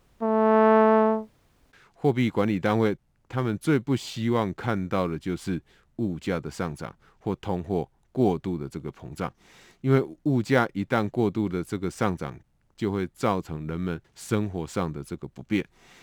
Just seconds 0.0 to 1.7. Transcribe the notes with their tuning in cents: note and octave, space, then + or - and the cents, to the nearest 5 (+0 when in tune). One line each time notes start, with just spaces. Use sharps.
A3 -5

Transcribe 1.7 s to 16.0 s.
货币管理单位，他们最不希望看到的就是物价的上涨或通货过度的这个膨胀，因为物价一旦过度的这个上涨，就会造成人们生活上的这个不便。